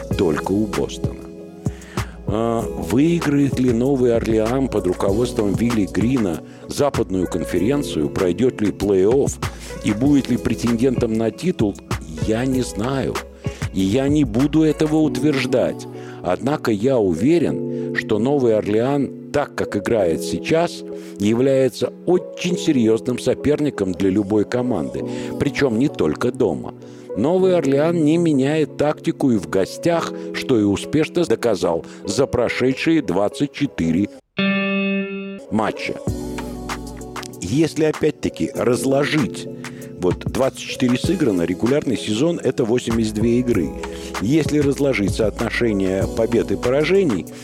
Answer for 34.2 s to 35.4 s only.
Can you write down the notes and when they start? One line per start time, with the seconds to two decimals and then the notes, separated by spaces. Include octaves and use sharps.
34.39 G3